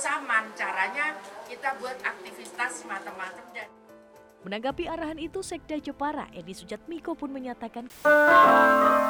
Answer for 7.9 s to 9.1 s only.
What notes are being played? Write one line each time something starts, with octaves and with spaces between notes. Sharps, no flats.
D4
E4 C5
A3 C4 F5
D5 D#5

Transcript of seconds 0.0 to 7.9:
aman. Caranya kita buat aktivitas macam-macam dan Menanggapi arahan itu, Sekda Jepara Edi Sujatmiko pun menyatakan